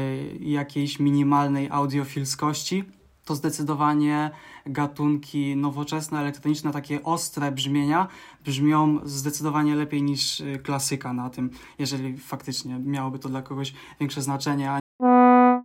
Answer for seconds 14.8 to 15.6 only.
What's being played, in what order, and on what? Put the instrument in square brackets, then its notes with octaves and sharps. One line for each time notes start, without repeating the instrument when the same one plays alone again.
[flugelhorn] B3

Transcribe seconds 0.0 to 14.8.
jakiejś minimalnej audiofilskości, to zdecydowanie gatunki nowoczesne, elektroniczne, takie ostre brzmienia brzmią zdecydowanie lepiej niż e, klasyka na tym, jeżeli faktycznie miałoby to dla kogoś większe znaczenie, a